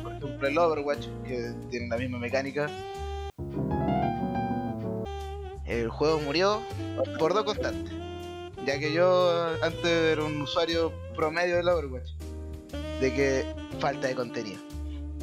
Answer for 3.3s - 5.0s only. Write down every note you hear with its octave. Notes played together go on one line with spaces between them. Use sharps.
C#2
C3 D#3 G3
C#2 G#5
E5
C3 D#3 G3 F5
F#5
A#2 G5
F#3 B3
A#2 G5
F#3 B3
A2
F#3 A3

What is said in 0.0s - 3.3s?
Por ejemplo, el Overwatch, que tiene la misma mecánica.